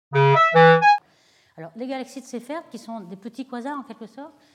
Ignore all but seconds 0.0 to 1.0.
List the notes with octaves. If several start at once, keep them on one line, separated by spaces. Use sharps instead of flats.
C#3
E5
E3
G#5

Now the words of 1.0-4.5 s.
Alors les galaxies de Seyfert, qui sont des petits quasars en quelque sorte,